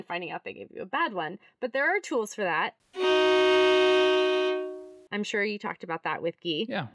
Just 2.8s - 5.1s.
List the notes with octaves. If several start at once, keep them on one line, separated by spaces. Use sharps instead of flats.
D#4 F#4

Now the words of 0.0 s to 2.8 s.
finding out they gave you a bad one. But there are tools for that.